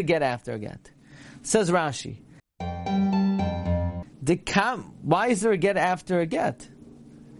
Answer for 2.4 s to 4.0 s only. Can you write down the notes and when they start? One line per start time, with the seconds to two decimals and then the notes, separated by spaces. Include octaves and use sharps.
2.60 F2 G5
2.86 G3 G5
3.12 G3 A5
3.39 F2 G5
3.65 F2